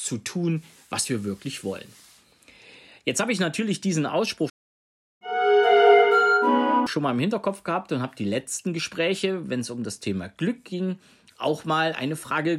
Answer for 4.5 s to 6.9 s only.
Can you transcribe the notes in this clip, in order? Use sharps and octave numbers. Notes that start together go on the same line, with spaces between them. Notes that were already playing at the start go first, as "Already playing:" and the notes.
G#4 A#4 F#5
F5
F6
B3 C#4 D#4 B5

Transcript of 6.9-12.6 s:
schon mal im Hinterkopf gehabt und habe die letzten Gespräche, wenn es um das Thema Glück ging, auch mal eine Frage